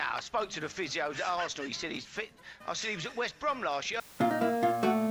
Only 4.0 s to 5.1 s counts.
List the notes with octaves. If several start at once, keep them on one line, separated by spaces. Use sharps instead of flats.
A#2 F4
D#4
A#3 E4
A#2 F4
A3 F#4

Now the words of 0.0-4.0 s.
Nah. I spoke to the physios at Arsenal. He said he's fit. I said he was at West Brom last year.